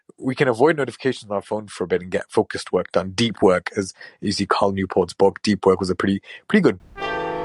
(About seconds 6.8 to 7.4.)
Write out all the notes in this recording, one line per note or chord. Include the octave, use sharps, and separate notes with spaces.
F#2 C#3 E3 A3 G4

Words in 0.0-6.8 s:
we can avoid notifications on our phone for a bit and get focused work done. Deep work, as you see Cal Newport's book, Deep Work was a pretty, pretty good